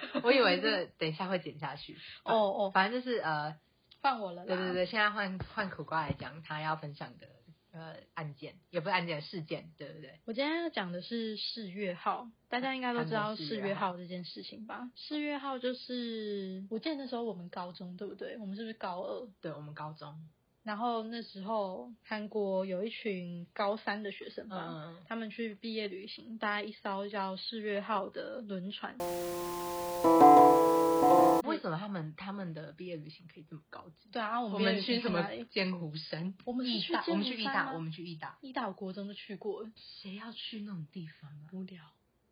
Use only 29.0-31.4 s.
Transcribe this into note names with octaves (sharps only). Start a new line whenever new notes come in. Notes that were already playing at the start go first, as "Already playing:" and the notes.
Already playing: F3
E3
D3
E3
D3
F3
E3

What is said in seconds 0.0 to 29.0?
我以为这等一下会剪下去。哦哦，反正就是呃，换我了。对对对，现在换换苦瓜来讲他要分享的呃案件，也不是案件事件，对不对。我今天要讲的是四月号，大家应该都知道四月号这件事情吧？四月号就是，我记得那时候我们高中对不对？我们是不是高二？对我们高中，然后那时候韩国有一群高三的学生吧，嗯，他们去毕业旅行，搭一艘叫四月号的轮船。